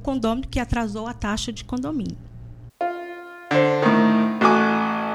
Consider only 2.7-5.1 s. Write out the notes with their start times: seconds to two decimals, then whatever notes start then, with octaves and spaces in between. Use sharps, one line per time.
2.81 F4
3.51 D3 C5
3.82 A2 D#3
4.41 A1 F#4 G#5 D6